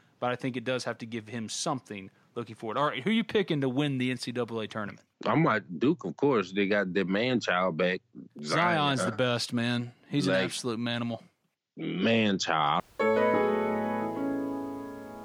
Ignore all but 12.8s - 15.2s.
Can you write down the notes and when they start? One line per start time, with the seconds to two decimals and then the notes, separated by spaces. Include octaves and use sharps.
12.99 A2 A4 C#5
13.16 B3 B4 D#5
13.33 F#3 G#4
13.49 A2
13.67 A2
13.84 B3
14.00 E3
14.16 C#4